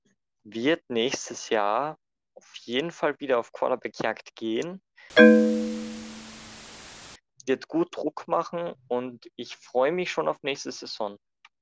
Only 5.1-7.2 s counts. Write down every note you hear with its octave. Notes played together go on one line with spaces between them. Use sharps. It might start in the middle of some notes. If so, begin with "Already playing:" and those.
A3 D#4 B4 D#5